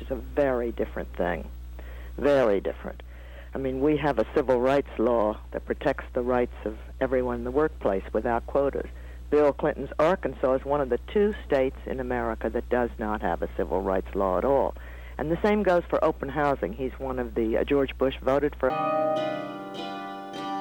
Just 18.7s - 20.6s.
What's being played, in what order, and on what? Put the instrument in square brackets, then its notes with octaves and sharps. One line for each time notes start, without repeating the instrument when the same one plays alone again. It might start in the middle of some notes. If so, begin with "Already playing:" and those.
Already playing: [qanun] C3 D#3 G3 D4 [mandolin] D#5
[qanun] G3 D4 F4 B4
G3 D4 F4 B4
G3 D4 G4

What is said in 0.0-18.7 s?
is a very different thing. Very different. I mean, we have a civil rights law that protects the rights of everyone in the workplace without quotas. Bill Clinton's Arkansas is one of the two states in America that does not have a civil rights law at all. And the same goes for open housing. He's one of the uh, George Bush voted for